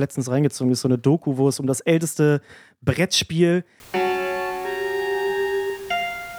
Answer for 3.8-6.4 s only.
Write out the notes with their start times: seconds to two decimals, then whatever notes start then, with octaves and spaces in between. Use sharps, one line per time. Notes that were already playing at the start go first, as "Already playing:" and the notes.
3.94 F#3 C#4 A5
4.65 G4 G#5 A#5
5.91 F5